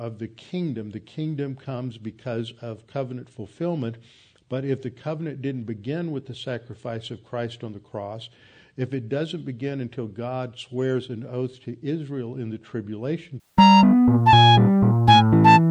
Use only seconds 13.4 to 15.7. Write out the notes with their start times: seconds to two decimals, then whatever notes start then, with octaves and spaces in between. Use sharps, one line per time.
13.58 G3 A#5
13.83 B3
14.08 A#2
14.26 A5
14.33 A#2 G#5
14.57 G3
14.82 A#2
15.08 A2 G#5
15.33 E3
15.44 A5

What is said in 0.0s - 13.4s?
of the kingdom. The kingdom comes because of covenant fulfillment. But if the covenant didn't begin with the sacrifice of Christ on the cross, if it doesn't begin until God swears an oath to Israel in the tribulation